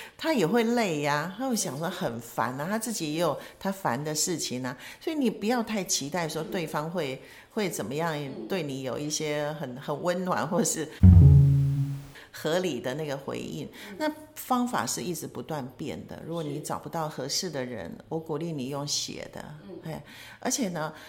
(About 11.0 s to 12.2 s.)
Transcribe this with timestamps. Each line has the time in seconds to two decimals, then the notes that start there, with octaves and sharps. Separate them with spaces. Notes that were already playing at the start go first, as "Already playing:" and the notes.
11.03 F#2
11.12 E2
11.22 C#3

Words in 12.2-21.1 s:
合理的那个回应？那方法是一直不断变的。如果你找不到合适的人，我鼓励你用写的。哎，而且呢，